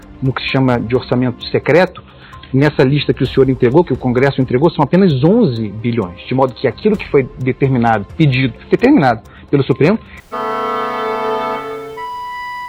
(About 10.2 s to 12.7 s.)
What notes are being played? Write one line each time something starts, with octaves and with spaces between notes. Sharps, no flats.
C#3 A3 B3 A4
B5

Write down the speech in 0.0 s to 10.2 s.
no que se chama de orçamento secreto, nessa lista que o senhor entregou, que o Congresso entregou, são apenas 11 bilhões, de modo que aquilo que foi determinado, pedido, determinado pelo Supremo,